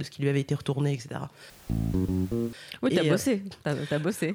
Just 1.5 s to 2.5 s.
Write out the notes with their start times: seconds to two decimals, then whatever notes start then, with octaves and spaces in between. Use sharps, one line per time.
1.70 A1
1.94 F#2
2.08 F#2
2.32 A#2